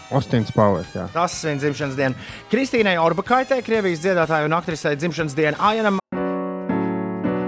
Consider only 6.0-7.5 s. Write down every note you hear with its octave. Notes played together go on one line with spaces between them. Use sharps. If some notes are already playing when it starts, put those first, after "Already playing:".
F#3 C#4 F#4 B4 D5
A2 F#3 C#4 E4 A4
B2 F#3 B3 D4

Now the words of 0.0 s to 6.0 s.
Ostins Pāvers. Jā. Tas ir viņa dzimšanas diena. Kristīnai Orbakaitai, Krievijas dziedātājai un aktrisei dzimšanas diena. Ajanam